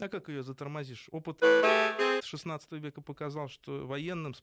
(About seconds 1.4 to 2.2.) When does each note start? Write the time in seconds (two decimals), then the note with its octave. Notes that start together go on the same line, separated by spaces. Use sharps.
1.41 A2 E3 B4
1.63 A3 G4 G#4 E5
1.99 C4 G#4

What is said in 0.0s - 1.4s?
А как ее затормозишь? Опыт